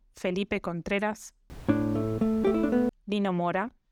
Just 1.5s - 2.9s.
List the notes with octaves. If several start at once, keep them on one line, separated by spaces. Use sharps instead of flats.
A2 D4
A3
A3
A3 G4
E4
D4
B3